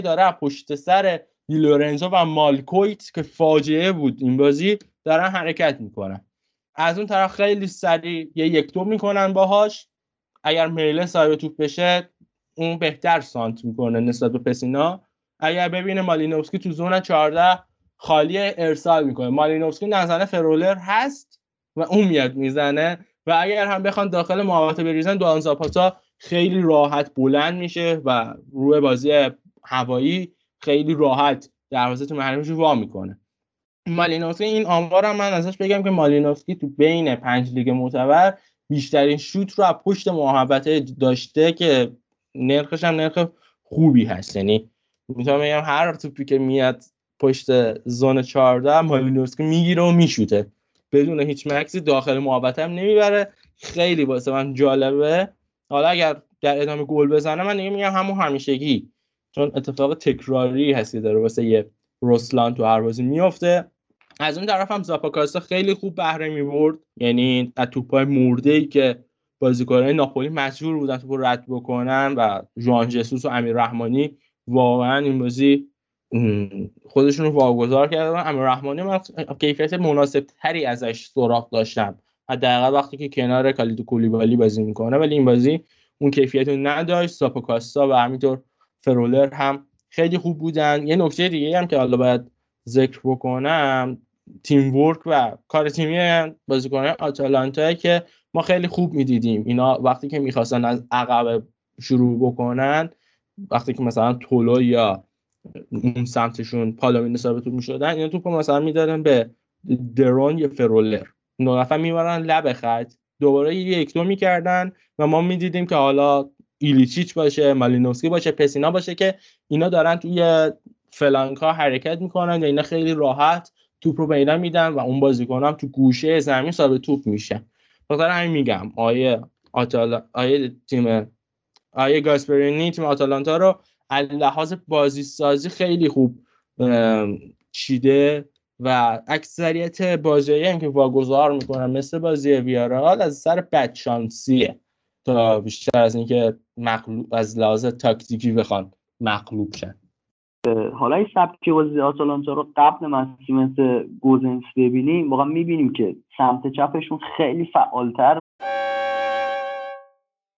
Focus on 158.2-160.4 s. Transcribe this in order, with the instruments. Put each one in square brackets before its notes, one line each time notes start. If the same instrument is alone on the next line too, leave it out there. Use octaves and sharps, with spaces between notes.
[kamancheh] C#5 G5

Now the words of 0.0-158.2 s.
داره پشت سر دی لورنزو و مالکویت که فاجعه بود این بازی دارن حرکت می‌کنن. از اون طرف خیلی سریع یه یک دو می‌کنن باهاش. اگر میله صاحب توپ بشه اون بهتر سانت می‌کنه نسبت به پسینا. اگر ببینه مالینوفسکی تو زون 14 خالی ارسال می‌کنه. مالینوفسکی نزنه فرولر هست و اون میاد می‌زنه. و اگر هم بخوان داخل محوطه بریزن دوان زاپاتا خیلی راحت بلند میشه و روی بازی هوایی خیلی راحت دروازه محرمش رو وا می‌کنه. مالینوفسکی این آمار هم من ازش بگم که مالینوفسکی تو بین پنج لیگ معتبر بیشترین شوت رو از پشت محوطه داشته که نرخش هم نرخ خوبی هست. یعنی می‌تونم بگم هر توپی که میاد پشت زون 14 مالینوفسکی می‌گیره و میشوته. بدون هیچ مکسی داخل محوطه هم نمی‌بره. خیلی واسه من جالبه. حالا اگر در ادامه گل بزنه من دیگه میگم همون همیشگی. چون اتفاق تکراری هستی داره. واسه یه رسلان تو هر بازی میفته از اون طرف هم زاپاکاستا خیلی خوب بهره می‌برد. یعنی از توپای مرده ای که بازیکنان ناپولی مجبور بودن توپ رد بکنن و ژوان جسوس و امیر رحمانی واقعا این بازی خودشون رو واگذار کردن. امیر رحمانی من کیفیت مناسب تری ازش سراغ داشتم. حداقل وقتی که کنار کالیدو کولیبالی بازی می‌کنه. ولی این بازی اون کیفیت رو نداشت. زاپاکاستا و همینطور فرولر هم خیلی خوب بودن. یه نکته دیگه هم که حالا باید ذکر بکنم تیم ورک و کار تیمی بازیکنان آتالانتا که ما خیلی خوب می‌دیدیم. اینا وقتی که می‌خواستن از عقب شروع بکنن وقتی که مثلا تولو یا اون سمتشون پالامین ثابت می‌شدن اینا توپ مثلا می‌دادن به درون یا فرولر. دو نفر می‌برن لب خط دوباره یک دو می‌کردن و ما می‌دیدیم که حالا ایلیچیچ باشه مالینوسکی باشه پسینا باشه که اینا دارن توی فلانکا حرکت می‌کنن و اینا خیلی راحت توپ رو اینا میدن و اون بازیکن هم تو گوشه زمین ثابت توپ میشه بخاطر همین میگم آیه آتالا آیه تیم آیه گاسپرینی تیم آتالانتا رو از لحاظ بازی سازی خیلی خوب چیده و اکثریت بازیایی هم که واگذار می‌کنن مثل بازی ویارال از سر بدشانسیه. تا بیشتر از اینکه مغلوب از لحاظ تاکتیکی بخوان مغلوب شن. حالا این سبک بازی آتالانتا رو قبل مثل گوزنس ببینیم واقعا می‌بینیم که سمت چپشون خیلی فعالتر